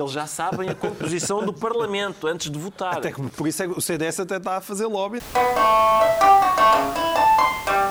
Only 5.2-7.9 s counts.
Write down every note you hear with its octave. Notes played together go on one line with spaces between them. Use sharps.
B3
A3
E5
G4
F#4
A3
C#3
E4
A5
C6
G3